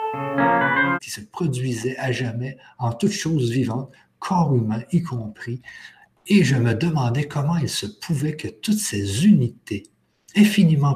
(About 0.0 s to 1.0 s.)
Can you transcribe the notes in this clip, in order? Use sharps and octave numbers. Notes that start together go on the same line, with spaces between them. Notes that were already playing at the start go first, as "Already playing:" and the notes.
Already playing: A4
C#3
F3 A#3 C#4
C#3 B4
C5
F3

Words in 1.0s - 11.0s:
qui se produisait à jamais en toutes choses vivantes, corps humain y compris, et je me demandais comment il se pouvait que toutes ces unités infiniment